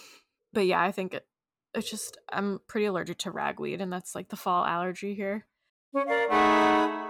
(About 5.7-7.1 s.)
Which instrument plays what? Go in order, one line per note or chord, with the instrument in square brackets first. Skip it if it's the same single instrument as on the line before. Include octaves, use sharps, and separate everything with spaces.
[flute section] C#4
A#4 D5 F5
[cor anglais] A3 [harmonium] D#4 F#5 [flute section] G#4 E5 B5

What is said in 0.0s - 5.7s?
but yeah, I think it, it's just I'm pretty allergic to ragweed, and that's like the fall allergy here.